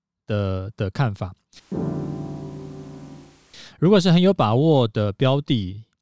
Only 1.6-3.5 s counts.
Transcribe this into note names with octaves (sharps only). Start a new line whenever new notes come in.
A1 F2 D3 D#3 F3 G3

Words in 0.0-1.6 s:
的的看法，